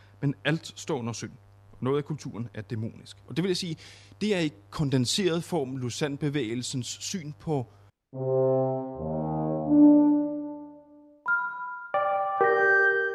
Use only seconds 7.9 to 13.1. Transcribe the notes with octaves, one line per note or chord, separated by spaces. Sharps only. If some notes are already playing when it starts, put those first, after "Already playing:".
C3
D#2
D4
B5 F6
D5 G5
G4 A#4 G6 A#6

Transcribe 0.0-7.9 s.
men alt står under synd. Noget af kulturen er dæmonisk. Og det vil jeg sige, det er i kondenseret form Lausanne-bevægelsens syn på